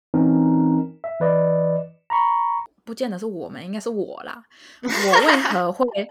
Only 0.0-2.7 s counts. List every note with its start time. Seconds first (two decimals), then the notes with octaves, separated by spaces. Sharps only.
0.14 E3 C4 C#4 D#4 A#4
1.04 E5
1.20 E3 B4 D5 D#5
2.10 A#5 B5 C#6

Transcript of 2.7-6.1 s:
不见得是我们，应该是我啦。我为何会